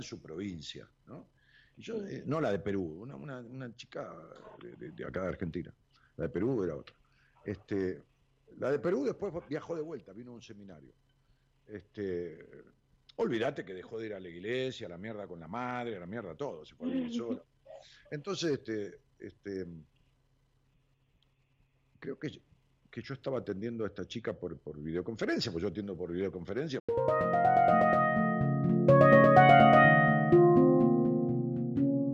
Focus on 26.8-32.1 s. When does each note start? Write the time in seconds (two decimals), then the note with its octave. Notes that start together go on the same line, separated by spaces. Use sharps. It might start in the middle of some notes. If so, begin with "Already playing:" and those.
26.89 A#4
26.97 C3 C5
27.08 D#5
27.21 F3 A3 D#5
27.33 F5
27.45 C3 F#5
27.57 F5
27.68 F3 A3 D#5
27.81 D#5
27.93 C#3 D#5
28.16 F3 A3
28.41 C#3
28.64 F3
28.69 A3
28.88 C#3 C#5
29.01 D#5
29.12 A3 C#5
29.24 D#5
29.36 C#3 F#5
29.49 F5
29.60 A3 D#5
29.73 D#5
29.84 D#3
30.08 A3
30.32 D#3 F4
30.56 A3 C4
30.80 C3 A#3
31.05 F3 A#3
31.29 C3
31.53 F3 A#3
31.76 C#3 C#4